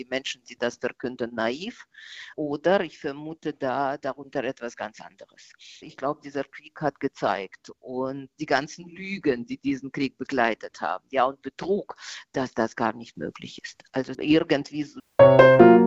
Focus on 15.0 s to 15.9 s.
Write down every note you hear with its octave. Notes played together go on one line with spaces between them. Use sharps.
C3 C#5
C5
F#3 A#3 F4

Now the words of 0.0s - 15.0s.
Menschen, die das verkünden, naiv oder ich vermute da darunter etwas ganz anderes. Ich glaube, dieser Krieg hat gezeigt und die ganzen Lügen, die diesen Krieg begleitet haben, ja und Betrug, dass das gar nicht möglich ist. Also irgendwie